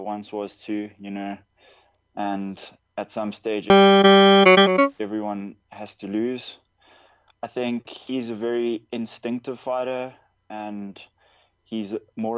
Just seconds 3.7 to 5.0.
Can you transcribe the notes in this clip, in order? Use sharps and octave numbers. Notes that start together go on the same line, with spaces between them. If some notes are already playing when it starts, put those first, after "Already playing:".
Already playing: G3
G3
F#3
G3
F#3
C#4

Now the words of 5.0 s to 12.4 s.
everyone has to lose. I think he's a very instinctive fighter, and he's more